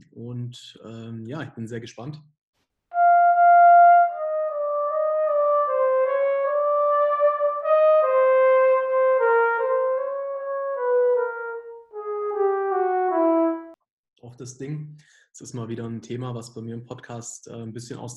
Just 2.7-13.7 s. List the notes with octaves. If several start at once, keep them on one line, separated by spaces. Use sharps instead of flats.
F5
F5
D#5
D5
D#5
D5
C5
C#5
D5
D#5
C5
C5
A#4
C5
C#5
C#5
B4
A#4
G#4
G4
F#4
E4